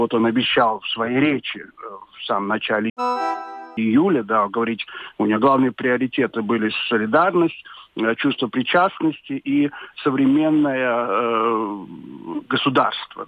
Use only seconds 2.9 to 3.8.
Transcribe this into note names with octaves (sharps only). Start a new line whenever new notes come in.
B3 E6
E4 G4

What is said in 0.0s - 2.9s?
вот он обещал в своей речи э, в самом начале